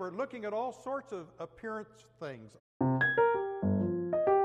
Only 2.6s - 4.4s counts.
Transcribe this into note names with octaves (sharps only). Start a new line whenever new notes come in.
C3
G#6
A#4
G4
G1
F3
D#5
G4